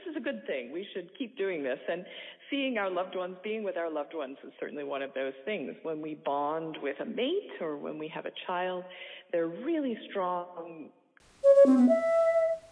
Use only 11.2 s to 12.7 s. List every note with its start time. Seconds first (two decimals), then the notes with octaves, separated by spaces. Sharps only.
11.44 C#5
11.55 C#5
11.66 C4
11.77 B3
11.89 E5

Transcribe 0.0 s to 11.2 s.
is a good thing. We should keep doing this. And seeing our loved ones, being with our loved ones is certainly one of those things. When we bond with a mate or when we have a child, they're really strong